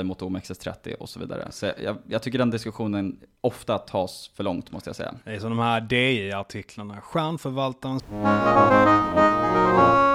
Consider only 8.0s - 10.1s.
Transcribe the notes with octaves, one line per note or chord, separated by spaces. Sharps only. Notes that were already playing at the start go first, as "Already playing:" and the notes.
G#2
G#3 C#4 C#5
A#2
D#5
G#2 C#4 C#5
G#2 C4 C5
G#3 D#4 D#5
F2
G#3 D#4 D#5
A#2
F#3 G#4
A#4
A#2 C5
F2 C#4 C#5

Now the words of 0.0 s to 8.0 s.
mot OMXS30 och så vidare. Så jag, jag, tycker den diskussionen ofta tas för långt måste jag säga. Det är som de här DI-artiklarna. Stjärnförvaltaren